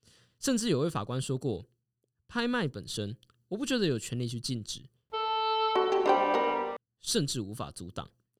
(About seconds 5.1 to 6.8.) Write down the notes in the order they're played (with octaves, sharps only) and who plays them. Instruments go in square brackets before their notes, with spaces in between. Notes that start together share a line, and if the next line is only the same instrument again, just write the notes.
[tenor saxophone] A4
[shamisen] F#4
G4
[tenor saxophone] G3 [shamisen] D4 C5 G5
[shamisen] B3 A#4